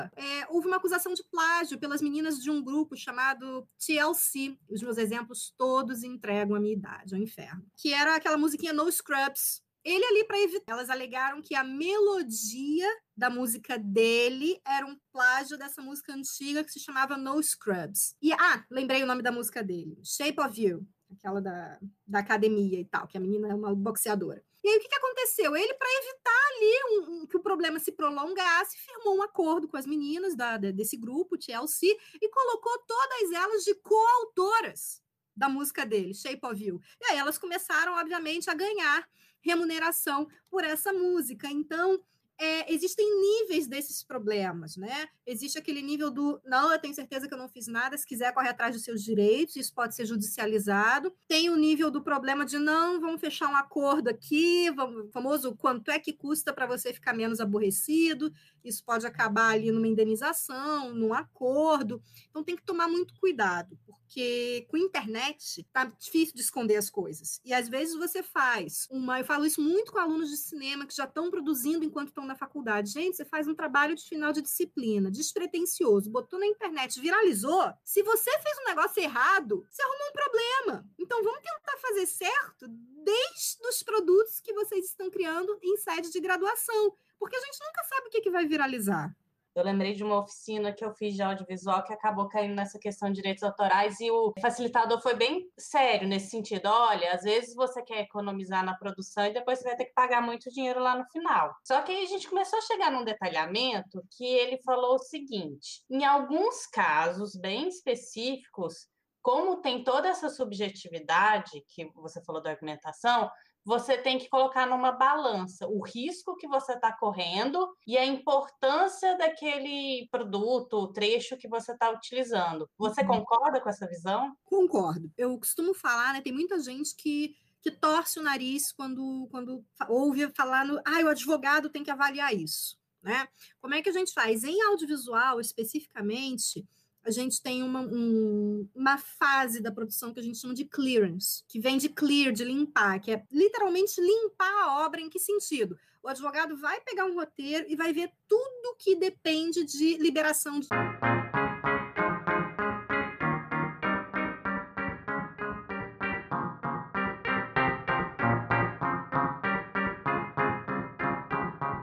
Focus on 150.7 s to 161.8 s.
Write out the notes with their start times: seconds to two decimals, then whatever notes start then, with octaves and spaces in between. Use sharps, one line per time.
150.71 A#2 G#3 C4 F4 G#4
151.02 A#2 G#3 C4 F4 G#4
151.34 C#3 G#3 C#4 G#4
151.64 C#3 G#3 C#4 G#4
151.96 F3 G#3 D#4 G#4
152.27 F3 G#3 D#4 G#4
152.59 G#3 C#4 G#4
152.90 G#3 C#4 G#4
153.20 D#3 A#3 C#4 F4
153.51 D#3 A#3 C#4 F4
153.83 G3 C4 D#4 A#4
154.14 G3 C4 D#4 A#4
154.45 G3 C#4 G4 A#4
154.77 G3 C#4 G4 A#4
155.08 C#3 G#3 C#4 G#4
155.38 C#3 G#3 C#4 G#4
155.69 G3 C#4 G4 A#4
156.01 G3 C#4 G4 A#4
156.31 C#3 F3 A#3
156.63 C#3 F3 A#3
156.95 G3 C4 G4 A#4
157.25 G3 C4 G4 A#4
157.56 C3 F3 C4 G4 A#4
157.88 C3 F3 C4 G4 A#4
158.19 A#2 F3 A#3 C#4 G4
158.50 A#2 F3 A#3 C#4 G4
158.81 C#3 F3 C4
159.12 C#3 F3 C4
159.44 G3 C#4 G4 A#4
159.75 G3 C#4 G4 A#4
160.06 C#3 G#3 C4 F4 G#4
160.37 C#3 G#3 C4 F4 G#4
160.68 C#3 G3 C4 F4 G#4
160.99 C#3 G3 C4 F4 G#4
161.31 C#3 F3 G#3 C#4 G4
161.61 C#3 F3 G#3 C#4 G4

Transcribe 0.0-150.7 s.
É, houve uma acusação de plágio pelas meninas de um grupo chamado TLC. Os meus exemplos todos entregam a minha idade, ao inferno. Que era aquela musiquinha No Scrubs, ele ali para evitar, elas alegaram que a melodia da música dele era um plágio dessa música antiga que se chamava No Scrubs. E ah, lembrei o nome da música dele, Shape of You, aquela da, da academia e tal, que a menina é uma boxeadora. E aí o que, que aconteceu? Ele, para evitar ali um, um, que o problema se prolongasse, firmou um acordo com as meninas da, desse grupo, TLC, e colocou todas elas de coautoras da música dele, Shape of You. E aí elas começaram, obviamente, a ganhar remuneração por essa música. Então, é, existem níveis desses problemas, né? Existe aquele nível do não, eu tenho certeza que eu não fiz nada, se quiser correr atrás dos seus direitos, isso pode ser judicializado. Tem o nível do problema de não, vamos fechar um acordo aqui, vamos, famoso quanto é que custa para você ficar menos aborrecido, isso pode acabar ali numa indenização, num acordo. Então tem que tomar muito cuidado, porque com a internet tá difícil de esconder as coisas. E às vezes você faz uma, eu falo isso muito com alunos de cinema que já estão produzindo enquanto estão na faculdade. Gente, você faz um trabalho de final de disciplina, despretensioso, botou na internet, viralizou. Se você fez um negócio errado, você arrumou um problema. Então vamos tentar fazer certo desde os produtos que vocês estão criando em sede de graduação, porque a gente nunca sabe o que, que vai viralizar. Eu lembrei de uma oficina que eu fiz de audiovisual que acabou caindo nessa questão de direitos autorais e o facilitador foi bem sério nesse sentido. Olha, às vezes você quer economizar na produção e depois você vai ter que pagar muito dinheiro lá no final. Só que aí a gente começou a chegar num detalhamento que ele falou o seguinte: em alguns casos bem específicos, como tem toda essa subjetividade que você falou da argumentação, você tem que colocar numa balança o risco que você está correndo e a importância daquele produto, trecho que você está utilizando. Você uhum. concorda com essa visão? Concordo. Eu costumo falar, né? Tem muita gente que que torce o nariz quando, quando ouve falar no, ah, o advogado tem que avaliar isso, né? Como é que a gente faz? Em audiovisual, especificamente, a gente tem uma, um, uma fase da produção que a gente chama de clearance, que vem de clear, de limpar, que é literalmente limpar a obra. Em que sentido? O advogado vai pegar um roteiro e vai ver tudo que depende de liberação de